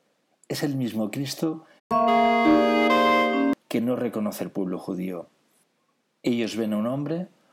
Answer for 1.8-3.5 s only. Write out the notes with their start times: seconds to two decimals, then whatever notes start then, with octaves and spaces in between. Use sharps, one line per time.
1.91 A#3 E5 C#6
2.08 G#4
2.45 D#4 G4 D5
2.90 C5
3.33 C#4